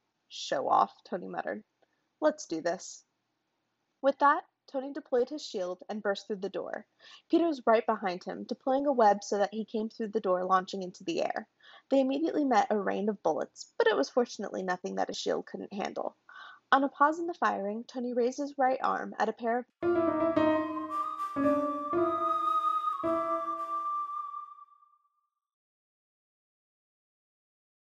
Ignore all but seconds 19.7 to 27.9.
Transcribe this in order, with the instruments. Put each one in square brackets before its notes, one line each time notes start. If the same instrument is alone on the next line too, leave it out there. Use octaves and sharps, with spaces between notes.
[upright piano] F4 [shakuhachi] D6
[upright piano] E4
D#4
E4
[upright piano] D#4 [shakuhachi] C6
[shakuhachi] D6
D#6
D6
[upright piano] C#4
[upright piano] D4 [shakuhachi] D6
[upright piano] F4
[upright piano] E4 [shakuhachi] D#6
[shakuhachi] C#6
[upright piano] E4 [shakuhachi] D6
[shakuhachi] D6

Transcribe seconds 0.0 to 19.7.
Show off, Tony muttered. Let's do this. With that, Tony deployed his shield and burst through the door. Peter was right behind him, deploying a web so that he came through the door launching into the air. They immediately met a rain of bullets, but it was fortunately nothing that a shield couldn't handle. On a pause in the firing, Tony raised his right arm at a pair of